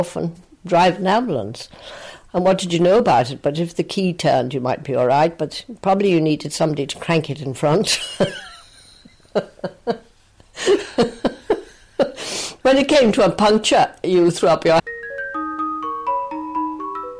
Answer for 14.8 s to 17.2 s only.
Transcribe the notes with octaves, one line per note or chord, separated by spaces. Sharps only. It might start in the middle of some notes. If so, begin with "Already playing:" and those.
A#4 A#6
G#6
C#5
G6
D#4 D#6
D#4 D#6
A#4 C#6
C#5 B5
D#4 A#5
D#4 B5
G4 C#6
E6
B4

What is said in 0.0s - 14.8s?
off and drive an ambulance. And what did you know about it? But if the key turned, you might be all right, but probably you needed somebody to crank it in front. when it came to a puncture, you threw up your